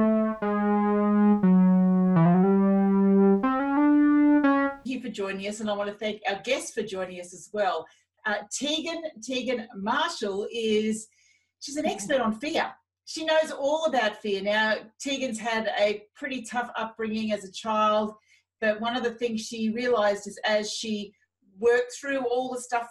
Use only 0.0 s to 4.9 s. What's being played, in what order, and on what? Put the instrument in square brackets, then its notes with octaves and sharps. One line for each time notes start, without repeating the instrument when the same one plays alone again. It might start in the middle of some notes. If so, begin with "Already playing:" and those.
Already playing: [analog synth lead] A3
G#3
F#3
E3
F3
F#3
G3
C4
C#4
D4
C#4